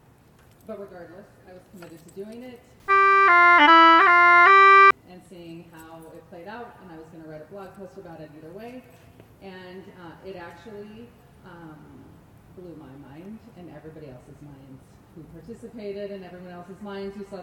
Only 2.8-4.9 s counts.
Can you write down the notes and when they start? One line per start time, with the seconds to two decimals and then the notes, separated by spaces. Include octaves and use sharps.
2.89 G4
3.28 F4
3.59 D4
3.67 E4
4.00 G4
4.06 F4
4.46 G4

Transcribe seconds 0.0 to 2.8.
but regardless, I was committed to doing it